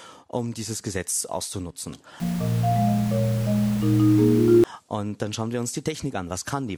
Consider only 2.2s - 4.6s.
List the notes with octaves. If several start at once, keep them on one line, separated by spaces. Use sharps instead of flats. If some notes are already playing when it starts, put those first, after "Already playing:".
Already playing: F3 A#3
A#2 D#5
F5
G#3 F5
D#5
A#2 C#5
G#3 D#5
A#2 D#4
D#4
A#3 G#4
F4
F4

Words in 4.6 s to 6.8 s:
Und dann schauen wir uns die Technik an. Was kann die?